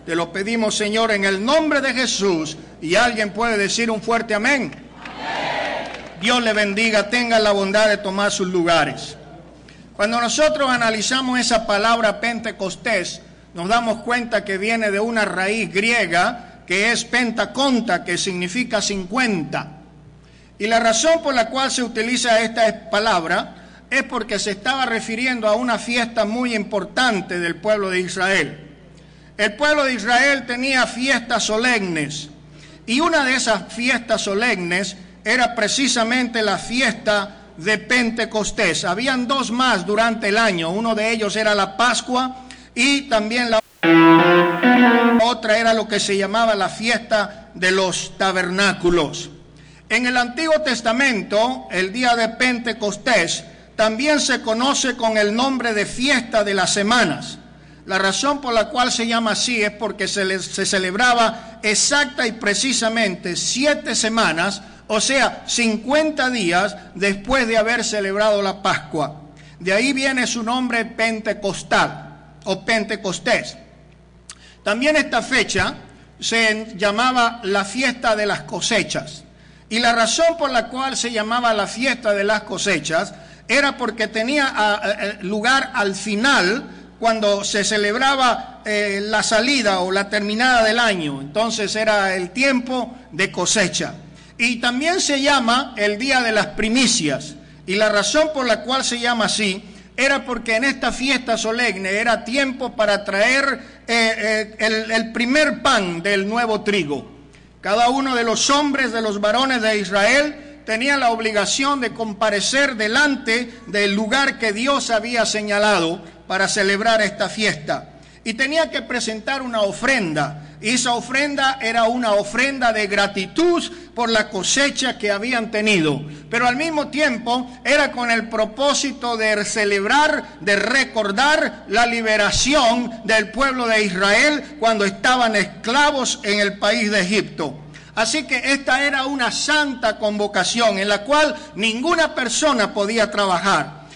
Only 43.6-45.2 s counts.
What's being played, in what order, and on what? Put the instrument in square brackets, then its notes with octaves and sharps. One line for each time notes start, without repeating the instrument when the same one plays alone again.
[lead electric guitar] E3
F3
B3
B3
A#3